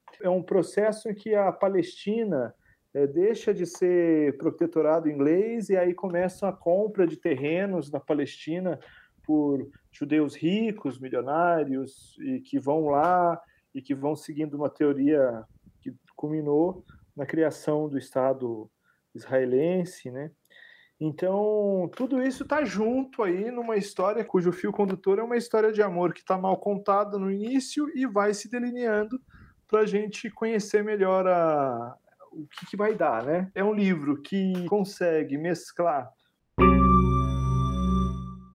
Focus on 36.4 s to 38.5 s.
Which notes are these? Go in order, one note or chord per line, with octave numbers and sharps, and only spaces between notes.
C2 C3 F#3 D6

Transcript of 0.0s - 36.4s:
É um processo em que a Palestina é, deixa de ser protetorado inglês e aí começa a compra de terrenos na Palestina por judeus ricos, milionários e que vão lá e que vão seguindo uma teoria que culminou na criação do Estado israelense, né? Então, tudo isso está junto aí numa história cujo fio condutor é uma história de amor que está mal contada no início e vai se delineando para a gente conhecer melhor a, o que, que vai dar, né? É um livro que consegue mesclar